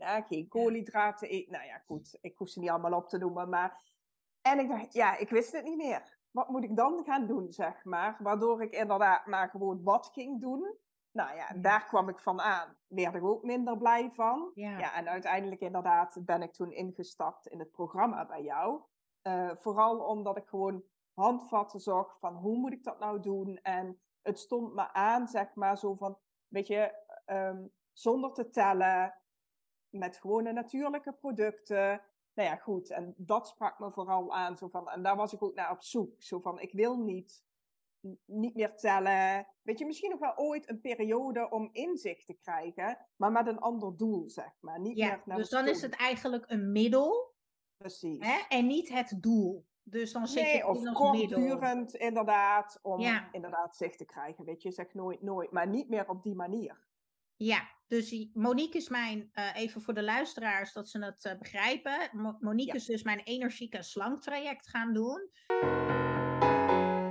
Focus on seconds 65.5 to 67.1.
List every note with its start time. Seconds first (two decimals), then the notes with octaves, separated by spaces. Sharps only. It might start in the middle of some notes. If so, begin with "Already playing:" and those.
Already playing: F#4 A#4
65.62 F1
65.89 F1
66.16 F1
66.42 F#2 G#4 B4
66.68 F#3 G#4 B4